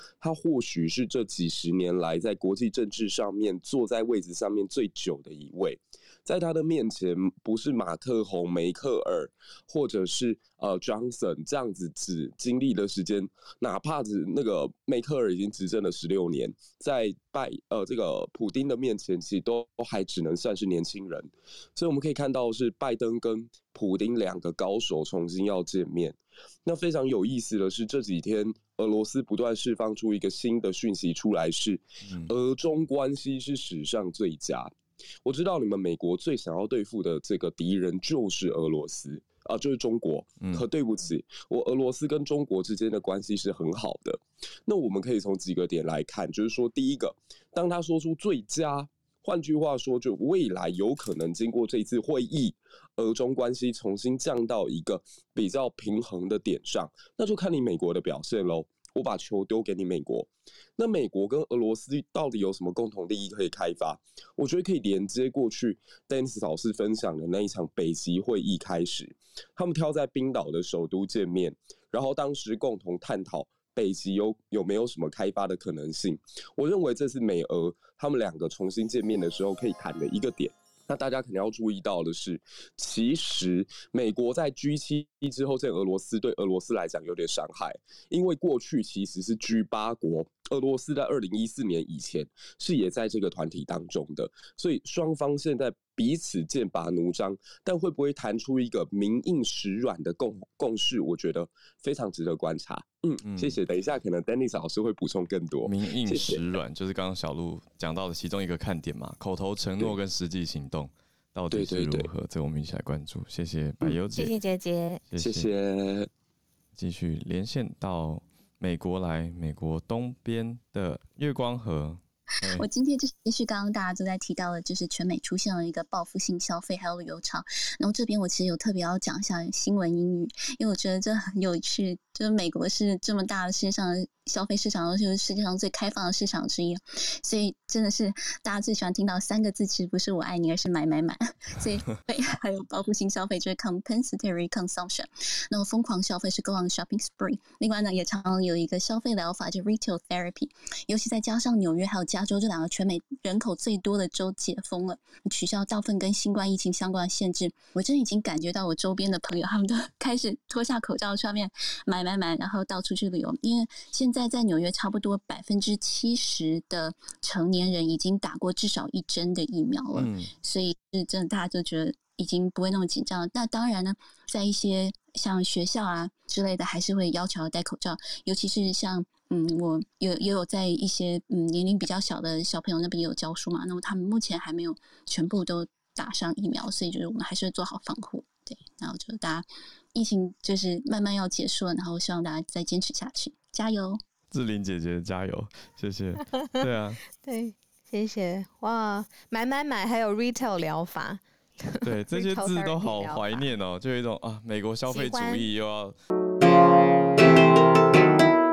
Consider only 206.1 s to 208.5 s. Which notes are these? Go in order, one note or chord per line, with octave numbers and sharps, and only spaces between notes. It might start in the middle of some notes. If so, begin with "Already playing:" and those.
Already playing: F#3 A3 D#4
C#3 F3 A#3
C3 E3 A3 E5
C5
A#4
A4
D#3 F#3 B3 E4 A4
E4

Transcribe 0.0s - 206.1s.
他或许是这几十年来在国际政治上面坐在位置上面最久的一位，在他的面前，不是马克宏、梅克尔，或者是呃 Johnson 这样子只经历的时间，哪怕是那个梅克尔已经执政了十六年，在拜呃这个普丁的面前，其实都还只能算是年轻人，所以我们可以看到是拜登跟普丁两个高手重新要见面。那非常有意思的是，这几天俄罗斯不断释放出一个新的讯息出来是，俄中关系是史上最佳。我知道你们美国最想要对付的这个敌人就是俄罗斯啊、就是中国。可对不起，我俄罗斯跟中国之间的关系是很好的。那我们可以从几个点来看，就是说，第一个，当他说出最佳。换句话说，就未来有可能经过这一次会议，俄中关系重新降到一个比较平衡的点上，那就看你美国的表现喽。我把球丢给你美国，那美国跟俄罗斯到底有什么共同利益可以开发？我觉得可以连接过去 Dennis 老师分享的那一场北极会议开始，他们挑在冰岛的首都见面，然后当时共同探讨北极有有没有什么开发的可能性。我认为这是美俄他们两个重新见面的时候可以谈的一个点。那大家肯定要注意到的是，其实美国在 G 七之后在俄罗斯，对俄罗斯来讲有点伤害，因为过去其实是 G 八国，俄罗斯在二零一四年以前 是也在这个团体当中的，所以双方现在彼此剑拔弩张，但会不会谈出一个民硬实软的共共识？我觉得非常值得观察。嗯，谢谢。等一下，可能 Dennis 老师会补充更多。民硬实软就是刚刚小鹿讲到的其中一个看点嘛，口头承诺跟实际行动到底是如何？这我们一起来关注。谢谢百优姐，谢谢姐姐，谢谢。继续连线到美国来，美国东边的月光河。我今天就是刚刚大家都在提到的，就是全美出现了一个报复性消费，还有旅游潮。然后这边我其实有特别要讲一下新闻英语，因为我觉得这很有趣。就是美国是这么大的世界上的消费市场，就是世界上最开放的市场之一，所以真的是大家最喜欢听到三个字，其实不是我爱你，而是买买买。所以 还有报复性消费，就是 compensatory consumption。那么疯狂消费是 go on shopping spree。另外呢，也常常有一个消费疗法，就 retail therapy。尤其再加上纽约还有加州这两个全美人口最多的州解封了，取消大部分跟新冠疫情相关的限制，我真已经感觉到我周边的朋友他们都开始脱下口罩上面买。买买，然后到处去旅游。因为现在在纽约，差不多百分之七十的成年人已经打过至少一针的疫苗了，所以是真的，大家就觉得已经不会那么紧张。那当然呢，在一些像学校啊之类的，还是会要求要戴口罩。尤其是像嗯，我有也有在一些嗯年龄比较小的小朋友那边有教书嘛，那么他们目前还没有全部都打上疫苗，所以就是我们还是会做好防护。对，然后就大家。疫情就是慢慢要结束了，然后希望大家再坚持下去，加油！志玲姐姐加油，谢谢。对啊，对，谢谢。哇，买买买，还有 retail 疗法，对，这些字都好怀念哦，就有一种啊，美国消费主义又要